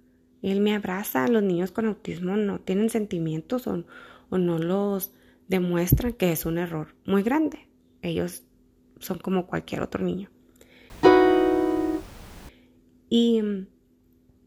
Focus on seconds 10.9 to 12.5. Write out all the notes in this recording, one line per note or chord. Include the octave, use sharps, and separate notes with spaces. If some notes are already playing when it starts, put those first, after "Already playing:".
D#4 E4 F#4 B4 D5 D#5